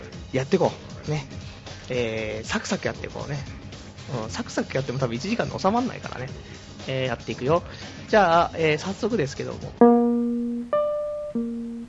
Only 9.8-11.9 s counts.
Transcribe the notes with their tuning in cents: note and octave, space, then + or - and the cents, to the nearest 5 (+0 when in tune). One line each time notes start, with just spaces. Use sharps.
A#3 +35
D5 +20
A#3 +0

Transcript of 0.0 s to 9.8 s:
やっていこう。ね。えー、サクサクやっていこうね。うん、サクサクやっても多分1時間で収まらないからね。えー、やっていくよ。じゃあ、えー、早速ですけども、